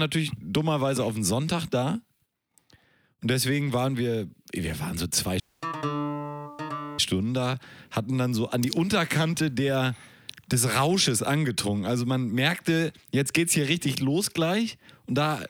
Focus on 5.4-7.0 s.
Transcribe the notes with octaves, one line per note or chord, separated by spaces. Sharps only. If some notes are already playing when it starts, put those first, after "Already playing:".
E3
D#3
D3
D#3
D3